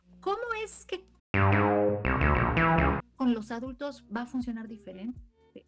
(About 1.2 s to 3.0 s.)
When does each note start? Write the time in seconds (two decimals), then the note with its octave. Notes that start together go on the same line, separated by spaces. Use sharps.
1.34 G2
1.52 G#2
2.05 C2
2.21 D2
2.35 A#1
2.57 E3
2.78 C#2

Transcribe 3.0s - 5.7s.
con los adultos va a funcionar diferente?